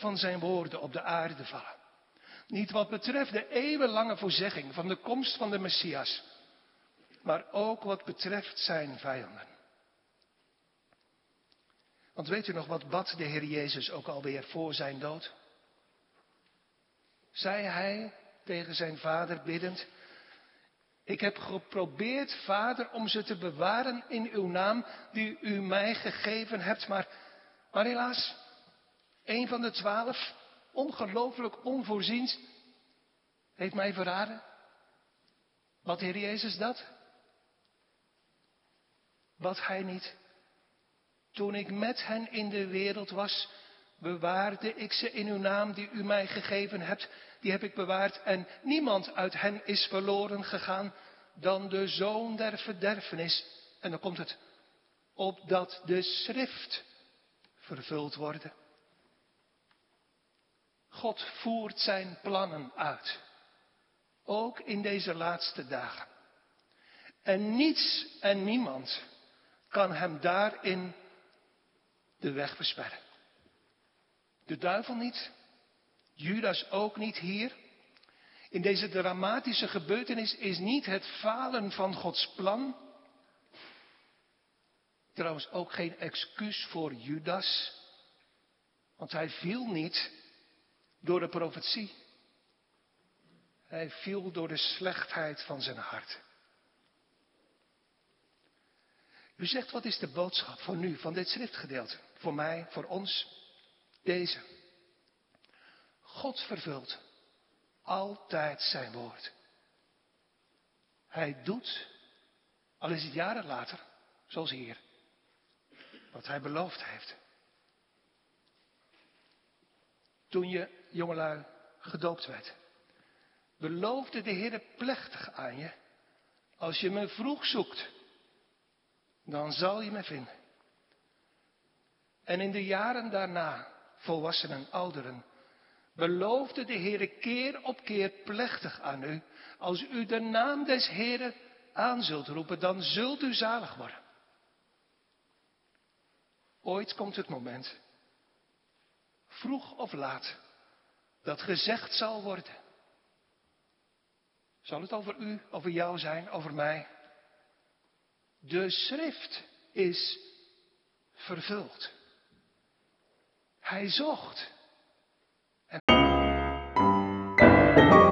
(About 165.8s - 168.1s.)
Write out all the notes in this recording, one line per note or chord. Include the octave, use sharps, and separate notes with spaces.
C#2 D#6 C#7 F7 G7
G2 B5
G1 C2 D5 B6
E1 D4 A4 A#6 G7
F2 G3 D#5 C#6 D6